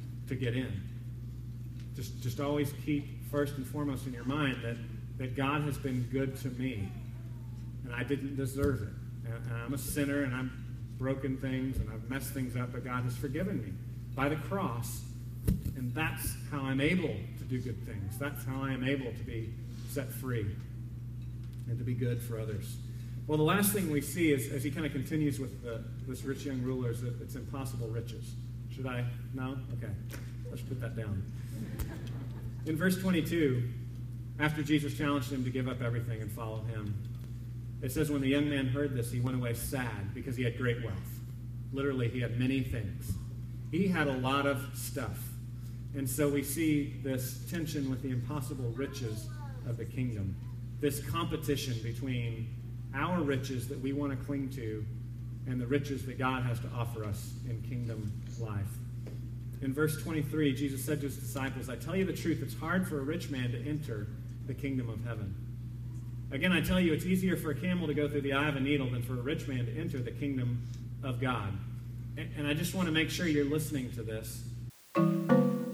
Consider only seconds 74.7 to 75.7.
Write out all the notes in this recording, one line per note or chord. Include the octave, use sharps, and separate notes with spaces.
E3 G3 E4 C#5 C#6
D3 G3 A#3 B3 B4 C5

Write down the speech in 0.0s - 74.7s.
to get in. Just, just always keep first and foremost in your mind that, that God has been good to me and I didn't deserve it. And, I'm a sinner and I've broken things and I've messed things up, but God has forgiven me by the cross. And that's how I'm able to do good things. That's how I am able to be set free and to be good for others. Well, the last thing we see is, as he kind of continues with the, this rich young ruler is that it's impossible riches. Should I? No? Okay. Let's put that down. In verse 22, after Jesus challenged him to give up everything and follow him, it says, When the young man heard this, he went away sad because he had great wealth. Literally, he had many things. He had a lot of stuff. And so we see this tension with the impossible riches of the kingdom, this competition between our riches that we want to cling to and the riches that God has to offer us in kingdom life. In verse 23, Jesus said to his disciples, I tell you the truth, it's hard for a rich man to enter the kingdom of heaven. Again, I tell you, it's easier for a camel to go through the eye of a needle than for a rich man to enter the kingdom of God. And I just want to make sure you're listening to this